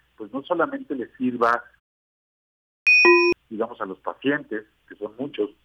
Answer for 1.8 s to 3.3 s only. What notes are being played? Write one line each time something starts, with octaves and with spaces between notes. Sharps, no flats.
D#7
F4